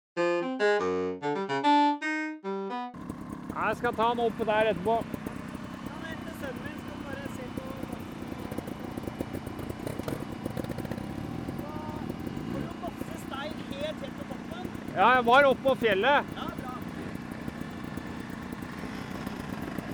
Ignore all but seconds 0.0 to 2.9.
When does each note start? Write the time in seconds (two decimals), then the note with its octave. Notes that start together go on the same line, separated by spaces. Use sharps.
0.17 F3
0.42 C4
0.60 G#3
0.79 F#2
1.22 D3
1.35 G3
1.48 C#3
1.63 D4
2.01 D#4
2.44 G3
2.69 B3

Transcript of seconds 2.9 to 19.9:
Jeg skal ta den opp der etterpå. Ja, jeg var oppe på fjellet. Ja, bra.